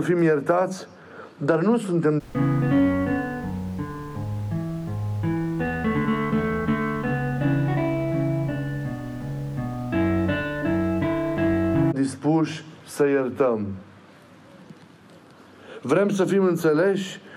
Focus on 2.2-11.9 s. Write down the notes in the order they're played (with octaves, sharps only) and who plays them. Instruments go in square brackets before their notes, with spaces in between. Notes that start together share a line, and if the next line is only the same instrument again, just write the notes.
[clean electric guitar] C#3 E3 B3
B3
F#2 C#4
D3 B3
F#2
D3
G#2
E3
G#2
E3
E2 B3
A3
D3
A3
E2 A3
D3 A3
C#2 B3
C#3 E3 D4
F#4
C#2 E4
C#3 E3
C#2 D4
B2
C#2
B2
F#2 E4
D3 D4
F#2 E4
D3 E4
F#2 E4
C#3 E3